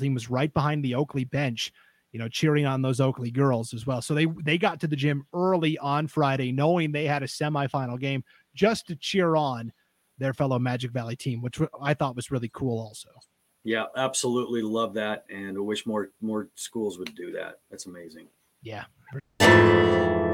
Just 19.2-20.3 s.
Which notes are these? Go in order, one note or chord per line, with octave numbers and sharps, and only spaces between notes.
F2 G#2 E3 A3 A5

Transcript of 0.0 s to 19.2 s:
team was right behind the Oakley bench you know, cheering on those Oakley girls as well. So they they got to the gym early on Friday, knowing they had a semifinal game just to cheer on their fellow Magic Valley team, which I thought was really cool. Also, yeah, absolutely love that, and I wish more more schools would do that. That's amazing. Yeah, for